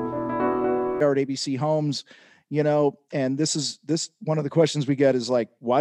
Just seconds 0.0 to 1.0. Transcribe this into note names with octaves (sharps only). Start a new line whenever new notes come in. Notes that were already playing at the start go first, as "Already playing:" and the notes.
Already playing: B2 E4 A4
D4
E4
E4
B3 D4 F#4
F#4 B4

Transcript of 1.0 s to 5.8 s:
are at abc homes you know and this is this one of the questions we get is like why